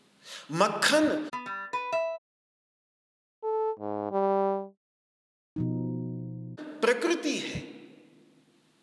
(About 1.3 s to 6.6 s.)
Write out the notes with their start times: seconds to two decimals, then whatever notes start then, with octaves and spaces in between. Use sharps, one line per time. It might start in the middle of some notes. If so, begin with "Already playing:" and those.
1.33 B3
1.46 G3
1.73 B4
1.92 E5
3.43 A4
3.79 G#2
4.12 G3
5.56 B2 F3 D#4